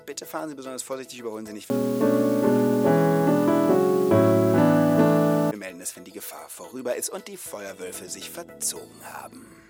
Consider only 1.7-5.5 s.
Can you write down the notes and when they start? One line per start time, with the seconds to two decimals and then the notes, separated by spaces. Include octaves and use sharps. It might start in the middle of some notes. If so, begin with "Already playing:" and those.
Already playing: B2 G#3 C#4
2.01 B2 A3 C#4 D4
2.42 B2 G#3 D4
2.84 E3 G#3 C#4
3.27 B2 G#3 B3 D4
3.48 E4
3.68 C#3 F#3 G#3 C#4 F#4
4.11 A2 F#3 C#4 E4
4.54 E3 B3 D4
4.95 E3 A3 D4